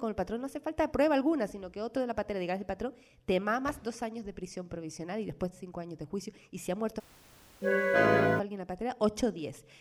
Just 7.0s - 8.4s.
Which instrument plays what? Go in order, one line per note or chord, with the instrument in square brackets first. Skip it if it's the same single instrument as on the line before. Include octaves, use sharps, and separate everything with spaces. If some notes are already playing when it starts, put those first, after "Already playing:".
[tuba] G3 [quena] B4 [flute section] C#5
[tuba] A1 [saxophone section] G#3 D#4 F4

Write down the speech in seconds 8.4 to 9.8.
alguien en la patera, ocho o diez.